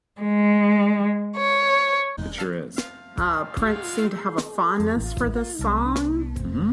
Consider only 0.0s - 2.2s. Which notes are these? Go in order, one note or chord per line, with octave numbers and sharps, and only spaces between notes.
G#3
C#5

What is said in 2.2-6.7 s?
It sure is. Uh, Prince seemed to have a fondness for this song.